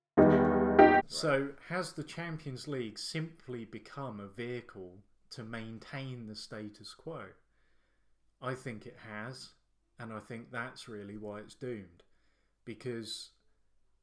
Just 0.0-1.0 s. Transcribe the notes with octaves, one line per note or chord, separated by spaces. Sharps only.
E2 D#3 G3 D#4
D#4 G4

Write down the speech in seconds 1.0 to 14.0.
Right? So, has the Champions League simply become a vehicle to maintain the status quo? I think it has, and I think that's really why it's doomed. Because